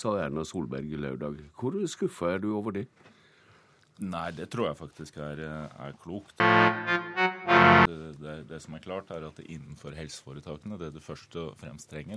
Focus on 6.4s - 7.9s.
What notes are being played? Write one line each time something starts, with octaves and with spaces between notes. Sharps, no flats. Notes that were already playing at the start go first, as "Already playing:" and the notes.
Already playing: A2 F3 A3
D#4
F3 F4
F#3 F#4
F#2 C#3 F3 A3 F4